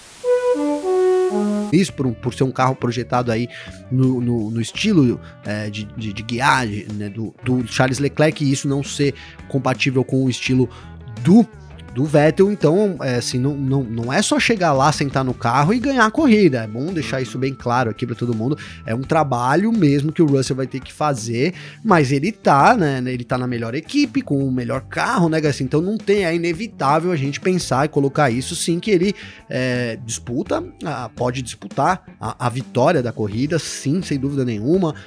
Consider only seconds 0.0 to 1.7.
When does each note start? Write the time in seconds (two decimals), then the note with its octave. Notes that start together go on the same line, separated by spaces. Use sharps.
0.24 B4
0.54 D4
0.83 F#4
1.30 G#3